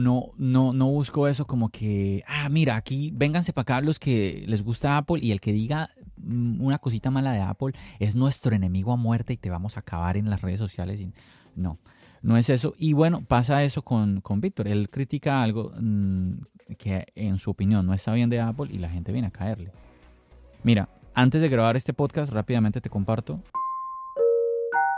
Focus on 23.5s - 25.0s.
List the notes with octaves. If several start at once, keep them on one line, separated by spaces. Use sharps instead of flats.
C6
A#4 C#5
G5 A#5 F#6